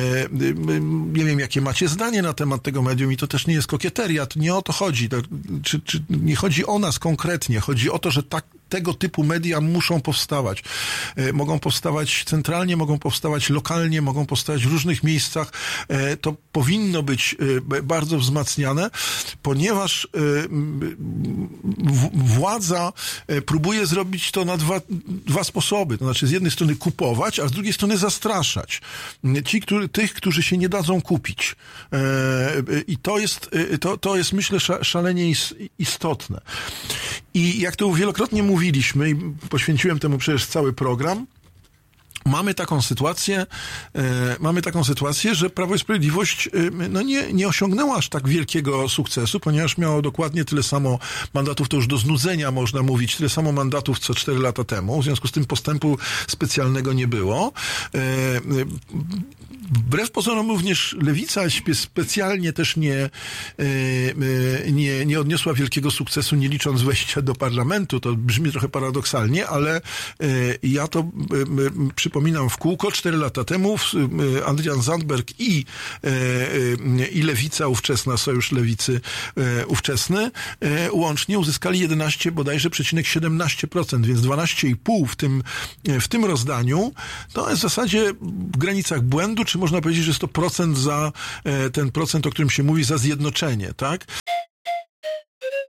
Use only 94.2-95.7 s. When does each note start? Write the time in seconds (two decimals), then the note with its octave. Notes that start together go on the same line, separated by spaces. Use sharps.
94.28 F5
94.66 F5
95.04 D#5
95.42 C5
95.51 C#5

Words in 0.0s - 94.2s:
y, Nie wiem, jakie macie zdanie na temat tego medium i to też nie jest kokieteria, to nie o to chodzi. To, czy, czy nie chodzi o nas konkretnie, chodzi o to, że tak, tego typu media muszą powstawać. E, Mogą powstawać centralnie, mogą powstawać lokalnie, mogą powstawać w różnych miejscach. E, To powinno być e, bardzo wzmacniane, ponieważ władza próbuje zrobić to na dwa, dwa sposoby. To znaczy z jednej strony kupować, a z drugiej strony zastraszać. Ci, tych, którzy się nie dadzą kupić. I to jest, to, to jest myślę sza- szalenie is- istotne. I jak to wielokrotnie mówiliśmy, i poświęciłem temu przecież cały program, mamy taką sytuację, e, mamy taką sytuację, że Prawo i Sprawiedliwość e, no nie, nie osiągnęło aż tak wielkiego sukcesu, ponieważ miało dokładnie tyle samo mandatów, to już do znudzenia można mówić, tyle samo mandatów co cztery lata temu, w związku z tym postępu specjalnego nie było. E, Wbrew pozorom również lewica specjalnie też nie, nie, nie odniosła wielkiego sukcesu, nie licząc wejścia do parlamentu. To brzmi trochę paradoksalnie, ale ja to m, przypominam w kółko. Cztery lata temu w- e, Adrian Zandberg i, e, i lewica ówczesna, Sojusz Lewicy ówczesny, łącznie uzyskali 11 bodajże przecinek 17%, więc 12,5 w tym, w tym rozdaniu to jest w zasadzie w granicach błędu, czy można powiedzieć, że jest to procent za ten procent, o którym się mówi, za zjednoczenie, tak?